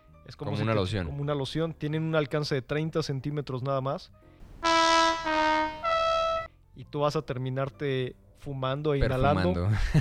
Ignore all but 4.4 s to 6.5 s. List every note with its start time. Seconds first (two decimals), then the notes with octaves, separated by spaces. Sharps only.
4.64 E4
5.25 D#4
5.84 E5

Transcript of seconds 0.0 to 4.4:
Es como, una loción. Como una loción. Tienen un alcance de 30 centímetros nada más.